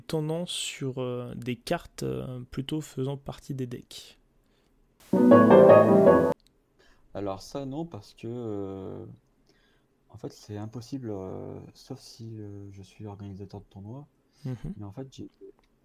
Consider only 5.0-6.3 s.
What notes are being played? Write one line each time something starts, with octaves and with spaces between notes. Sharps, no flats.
F#3 B3
A2 B4 C#5
E3 G3 C5 D5
A2 C#5 D#5
E3 G3
F2 B4 C#5